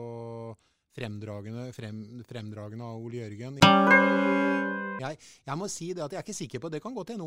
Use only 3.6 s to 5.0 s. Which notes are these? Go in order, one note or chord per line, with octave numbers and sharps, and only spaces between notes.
G3 C#4
B4 C5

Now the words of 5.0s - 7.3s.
Jeg, jeg, må si det at jeg er ikke sikker på Det kan godt hende